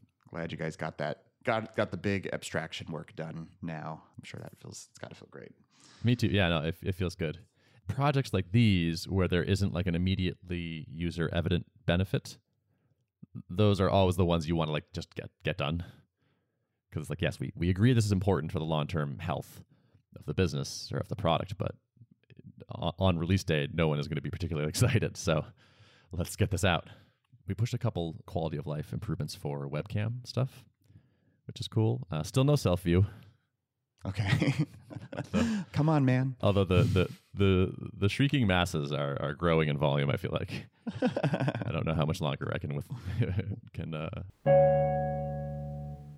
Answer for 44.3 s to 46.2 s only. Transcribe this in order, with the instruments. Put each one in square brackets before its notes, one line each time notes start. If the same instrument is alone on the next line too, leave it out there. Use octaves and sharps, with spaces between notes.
[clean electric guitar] D2 C#5 F#5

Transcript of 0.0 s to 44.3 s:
glad you guys got that got got the big abstraction work done now. I'm sure that feels it's got to feel great. Me too. Yeah, no, it, it feels good. Projects like these, where there isn't like an immediately user evident benefit, those are always the ones you want to like just get get done. Because it's like, yes, we, we agree this is important for the long term health of the business or of the product, but on, on release day, no one is going to be particularly excited. So let's get this out. We pushed a couple quality of life improvements for webcam stuff, which is cool. Uh, still no self view. Okay. Come on, man. Although the the the, the shrieking masses are, are growing in volume, I feel like I don't know how much longer I can with can uh,